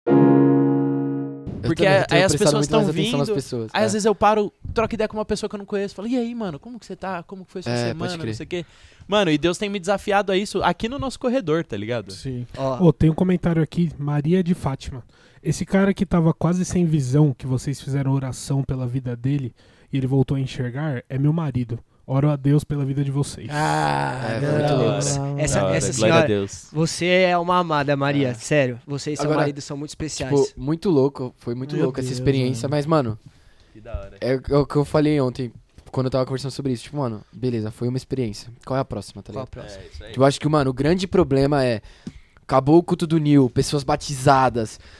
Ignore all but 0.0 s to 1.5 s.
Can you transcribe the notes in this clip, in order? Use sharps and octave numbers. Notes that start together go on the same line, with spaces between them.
C#3 E3 G#3 C#4 F4 A#4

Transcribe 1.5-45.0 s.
Eu Porque também aí as pessoas muito mais tão atenção nas vindo, pessoas. Aí é. às vezes eu paro, troco ideia com uma pessoa que eu não conheço, falo, e aí, mano, como que você tá? Como que foi sua É, pode semana? crer. Não sei o quê. Mano, e Deus tem me desafiado a isso aqui no nosso corredor, tá ligado? Sim. Ó, Ô, tem um comentário aqui, Maria de Fátima. Esse cara que tava quase sem visão, que vocês fizeram oração pela vida dele e ele voltou a enxergar, é meu marido. Oro a Deus pela vida de vocês. Ah, É, foi muito louco. Essa- hora, essa glória a senhora- Deus. você é uma amada, Maria. É. Sério. Você e seu Agora, marido são muito especiais. Tipo, muito louco. Foi muito Meu louco essa Deus, experiência. mano. Mas, mano, Que da hora. é, o- é o que eu falei ontem, quando eu tava conversando sobre isso. Tipo, mano, beleza, foi uma experiência. Qual é a próxima, tá Qual a ligado? próxima? É, isso aí. Tipo, Eu acho que, mano, o grande problema é. Acabou o culto do Nil, pessoas batizadas,